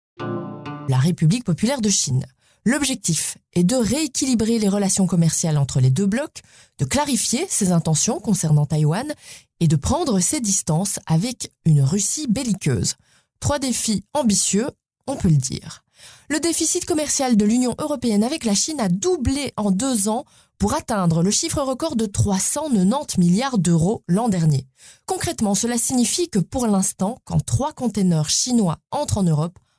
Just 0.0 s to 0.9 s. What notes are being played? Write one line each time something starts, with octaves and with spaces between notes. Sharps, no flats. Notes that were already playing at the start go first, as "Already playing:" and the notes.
A#2 D3 F3 G#3 C4 F4
D3